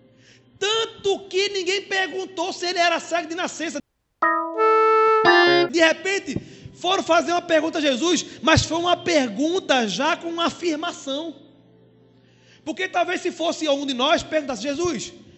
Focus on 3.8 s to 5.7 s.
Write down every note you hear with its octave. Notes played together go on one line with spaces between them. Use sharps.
E4 D#5
A4
E4 F4 G4 A5
C#3